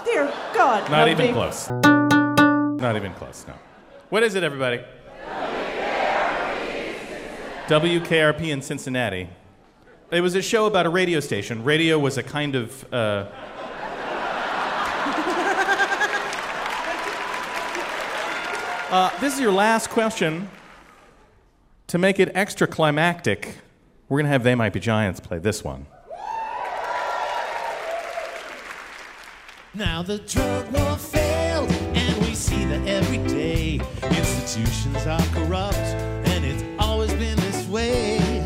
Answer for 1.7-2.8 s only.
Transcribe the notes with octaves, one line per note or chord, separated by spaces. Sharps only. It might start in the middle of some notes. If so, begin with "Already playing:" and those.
Already playing: B2
D4
D4
D4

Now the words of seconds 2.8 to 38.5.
Not even close. No. What is it, everybody? WKRP in Cincinnati. It was a show about a radio station. Radio was a kind of. Uh, uh, this is your last question. To make it extra climactic, we're going to have They Might Be Giants play this one. Now the drug war failed, and we see that every day. Institutions are corrupt, and it's always been this way.